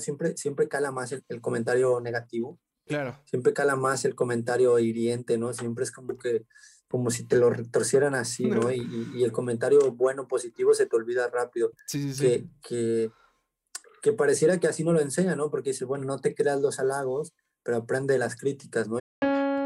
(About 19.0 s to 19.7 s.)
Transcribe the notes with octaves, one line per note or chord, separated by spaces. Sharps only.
C#4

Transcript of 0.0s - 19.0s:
Siempre, siempre cala más el, el, comentario negativo. Claro. Siempre cala más el comentario hiriente, ¿no? Siempre es como que como si te lo retorcieran así, ¿no? Y, el comentario bueno, positivo, se te olvida rápido. Sí, sí, que, que, que, pareciera que así no lo enseña, ¿no? Porque dice, bueno, no te creas los halagos, pero aprende las críticas, ¿no?